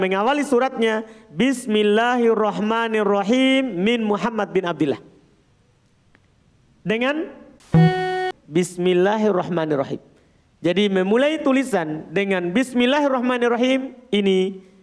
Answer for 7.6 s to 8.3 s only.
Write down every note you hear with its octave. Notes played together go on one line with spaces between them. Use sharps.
E3 F#4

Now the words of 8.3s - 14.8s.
Bismillahirrahmanirrahim. Jadi memulai tulisan dengan Bismillahirrahmanirrahim ini